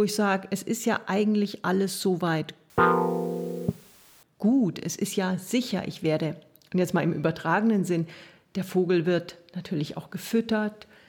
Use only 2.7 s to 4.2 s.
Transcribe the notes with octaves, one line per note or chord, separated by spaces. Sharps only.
F3 B3 G4 A4 A#4